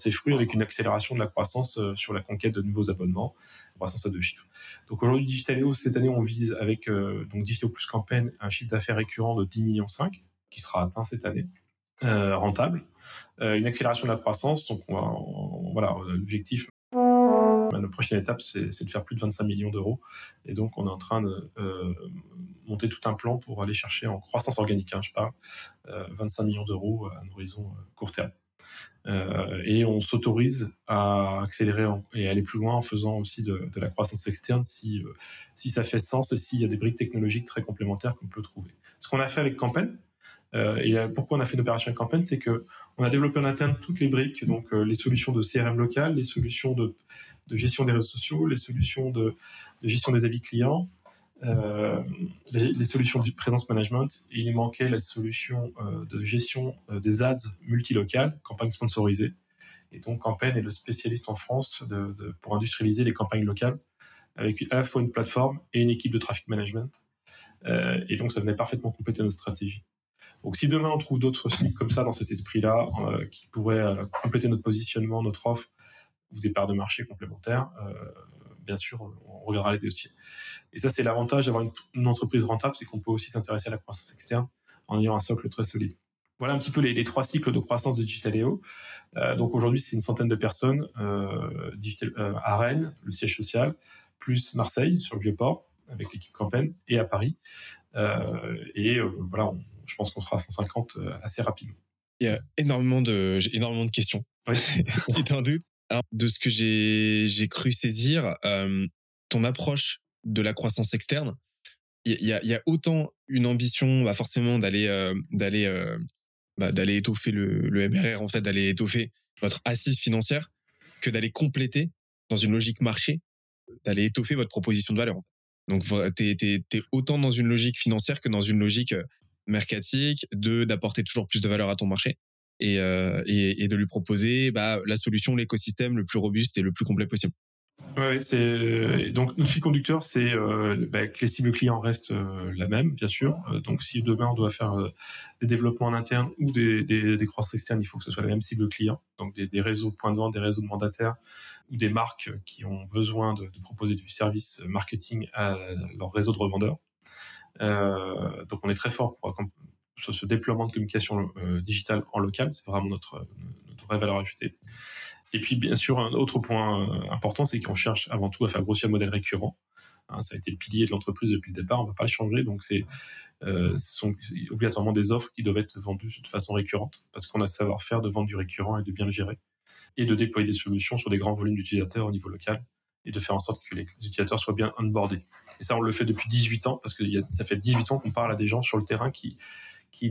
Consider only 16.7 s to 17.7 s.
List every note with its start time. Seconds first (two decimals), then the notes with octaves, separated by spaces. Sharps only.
16.94 B3
17.27 A3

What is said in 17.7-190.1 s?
la prochaine étape, c'est de faire plus de 25 millions d'euros. Et donc, on est en train de euh, monter tout un plan pour aller chercher en croissance organique, hein, je parle, 25 millions d'euros à un horizon court terme. Euh, et on s'autorise à accélérer et aller plus loin en faisant aussi de, la croissance externe si, ça fait sens et s'il y a des briques technologiques très complémentaires qu'on peut trouver. Ce qu'on a fait avec Campaign, euh, et pourquoi on a fait une opération avec campagne, c'est que on a développé en interne toutes les briques, donc euh, les solutions de CRM local, les solutions de, gestion des réseaux sociaux, les solutions de, gestion des avis clients, euh, les, solutions de présence management. Il manquait la solution euh, de gestion euh, des ads multilocales, campagnes sponsorisées. Et donc Campaign est le spécialiste en France pour industrialiser les campagnes locales avec à la fois une plateforme et une équipe de traffic management. Euh, et donc ça venait parfaitement compléter notre stratégie. Donc si demain on trouve d'autres sites comme ça dans cet esprit-là, euh, qui pourraient euh, compléter notre positionnement, notre offre, ou des parts de marché complémentaires, euh, bien sûr, on regardera les dossiers. Et ça, c'est l'avantage d'avoir une, entreprise rentable, c'est qu'on peut aussi s'intéresser à la croissance externe en ayant un socle très solide. Voilà un petit peu les, trois cycles de croissance de Digitaleo. Donc aujourd'hui, c'est une centaine de personnes à Rennes, le siège social, plus Marseille sur le Vieux-Port avec l'équipe Campagne et à Paris. Euh, et euh, voilà, on, je pense qu'on sera à 150 euh, assez rapidement. Il y a énormément de, j'ai énormément de questions. Oui. tu t'en doutes. Alors, de ce que j'ai, j'ai cru saisir, euh, ton approche de la croissance externe, il y a, y a autant une ambition, bah forcément, d'aller, euh, d'aller, euh, bah, d'aller étoffer le, le MRR, en fait, d'aller étoffer votre assise financière, que d'aller compléter dans une logique marché, d'aller étoffer votre proposition de valeur. Donc, t'es, t'es, t'es autant dans une logique financière que dans une logique mercatique, de d'apporter toujours plus de valeur à ton marché et, euh, et, et, de lui proposer bah, la solution, l'écosystème le plus robuste et le plus complet possible. Ouais, c'est donc notre fil conducteur, c'est euh, bah, que les cibles clients restent euh, la même, bien sûr. Euh, donc, si demain on doit faire euh, des développements en interne ou des, croisses externes, il faut que ce soit la même cible client. Donc, des, réseaux de points de vente, des réseaux de mandataires ou des marques qui ont besoin de, de proposer du service marketing à leur réseau de revendeurs. Euh, donc on est très fort pour, sur ce déploiement de communication euh, digitale en local, c'est vraiment notre, notre vraie valeur ajoutée. Et puis bien sûr un autre point euh, important, c'est qu'on cherche avant tout à faire grossir un modèle récurrent. Hein, ça a été le pilier de l'entreprise depuis le départ, on va pas le changer. Donc euh, ce sont obligatoirement des offres qui doivent être vendues de façon récurrente parce qu'on a savoir-faire de vendre du récurrent et de bien le gérer et de déployer des solutions sur des grands volumes d'utilisateurs au niveau local et de faire en sorte que les utilisateurs soient bien onboardés. Et ça, on le fait depuis 18 ans, parce que ça fait 18 ans qu'on parle à des gens sur le terrain qui, qui